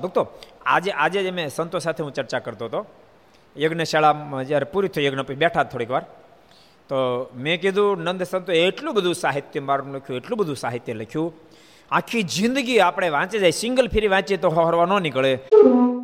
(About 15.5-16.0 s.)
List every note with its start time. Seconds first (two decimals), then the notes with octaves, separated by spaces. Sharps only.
15.52 A4
15.58 G#4
15.64 C4
15.70 B3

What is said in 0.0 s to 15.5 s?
ભક્તો, આજે આજે જ મેં સંતો સાથે હું ચર્ચા કરતો હતો. યજ્ઞશાળામાં જ્યારે પૂરી થઈ, યજ્ઞ પછી બેઠા થોડીક વાર. તો મેં કીધું, નંદ સંતો, એટલું બધું સાહિત્ય મારું લખ્યું, એટલું બધું સાહિત્ય લખ્યું. આખી જિંદગી આપણે વાંચી જાય સિંગલ ફેરી વાંચીએ તો હરવા ન નીકળે.